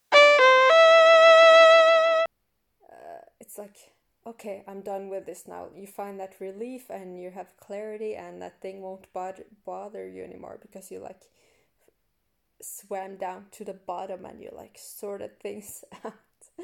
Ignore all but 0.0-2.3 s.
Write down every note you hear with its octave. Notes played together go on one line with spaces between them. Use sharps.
D5
C5
E5